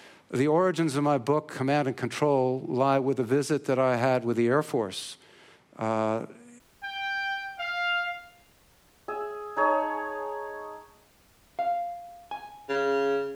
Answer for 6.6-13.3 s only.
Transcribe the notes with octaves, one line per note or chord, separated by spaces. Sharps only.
G5
F5
G#4 E5
D#4 G#4 C#5 A5
F5
G#5
C#3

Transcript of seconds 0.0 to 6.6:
The origins of my book, Command and Control, lie with a visit that I had with the Air Force uh,